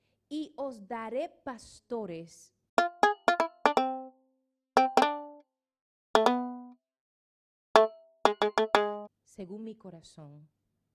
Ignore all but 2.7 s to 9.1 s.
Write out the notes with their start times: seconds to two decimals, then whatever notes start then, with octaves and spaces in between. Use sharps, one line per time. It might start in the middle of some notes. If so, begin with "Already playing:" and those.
2.78 F4
3.03 G#4
3.28 F4
3.40 E4
3.66 D4
3.77 C4
4.77 C4
4.97 C4
5.02 D4
6.15 A3
6.26 B3
7.76 A3
8.25 G#3
8.42 G#3
8.58 A3
8.75 G#3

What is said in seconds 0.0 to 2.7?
y os daré pastores